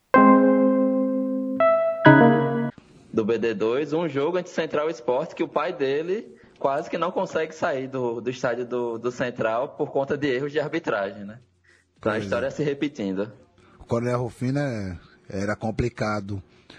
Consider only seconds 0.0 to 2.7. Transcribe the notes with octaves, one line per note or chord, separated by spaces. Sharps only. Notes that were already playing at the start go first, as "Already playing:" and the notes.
G#3 C4 C5
E5
C#3 D#4 B5 F#6 G#6
A#3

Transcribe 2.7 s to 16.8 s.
do BD2 um jogo entre Central e Esporte que o pai dele quase que não consegue sair do, do estádio do, do Central por conta de erros de arbitragem, né? Então a Pois história é. se repetindo. O Coronel Rufino é- era complicado.